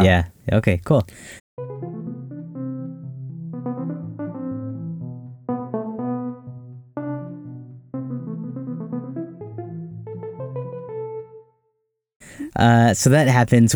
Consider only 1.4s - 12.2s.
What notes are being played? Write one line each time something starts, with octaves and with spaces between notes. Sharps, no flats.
C3 B4
G#4
E3 F4
A3
C3 B3
E3 D4
C3 C4
E3
C3
E3
C3 B3
B3
E3 C4
D4
A2
D4
F3
C4
A2
E3
B2
B2 B3
A3
B2 B3
B2
C3 D4
F3
B2
C3 C4
B3
E3
A3
C3 B3
C4
E3 B3
A3
C3 B3
C4
F3 E4
A2 G#4
F4
E3
A2
A4
F3
A4
C3 C5
B4
F3
B4
B2 A4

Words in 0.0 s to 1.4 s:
Yeah. Okay. Cool.